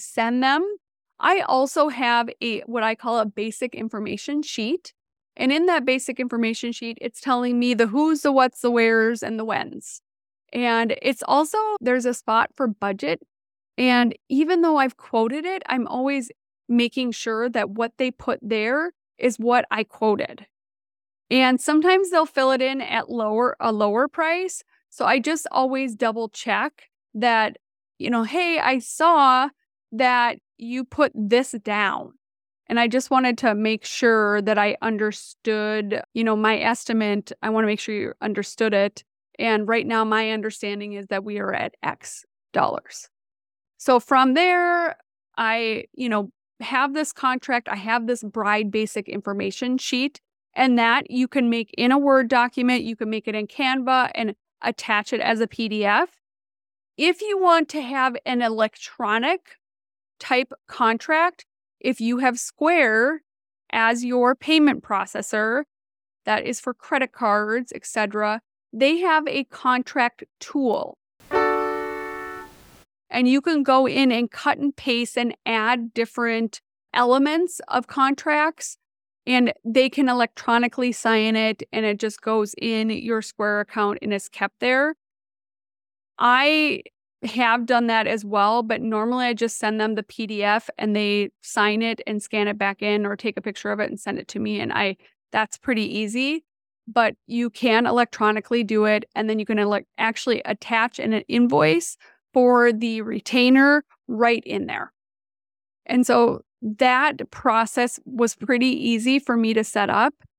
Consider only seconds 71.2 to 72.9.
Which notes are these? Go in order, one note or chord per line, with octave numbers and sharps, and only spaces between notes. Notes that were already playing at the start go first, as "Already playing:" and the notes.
D4 F#4 A4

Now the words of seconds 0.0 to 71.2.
send them. I also have a what I call a basic information sheet. And in that basic information sheet, it's telling me the who's, the what's, the where's, and the when's. And it's also, there's a spot for budget. And even though I've quoted it, I'm always making sure that what they put there is what I quoted. And sometimes they'll fill it in at lower a lower price. So I just always double check that, you know, hey, I saw that you put this down. And I just wanted to make sure that I understood, you know, my estimate. I want to make sure you understood it. And right now, my understanding is that we are at X dollars. So from there, I, you know, have this contract. I have this bride basic information sheet and that you can make in a Word document, you can make it in Canva and attach it as a PDF. if you want to have an electronic type contract, if you have Square as your payment processor, that is for credit cards, etc., they have a contract tool.